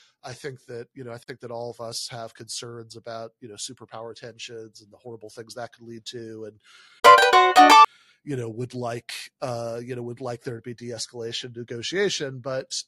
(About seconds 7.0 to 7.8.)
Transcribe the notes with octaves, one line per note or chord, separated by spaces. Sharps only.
B4 D5 F5 C6
B4 G5
F#4 C5 F#5
D4 F#4 D#5
A4 D6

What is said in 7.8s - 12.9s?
you know would like uh, you know would like there to be de-escalation negotiation, but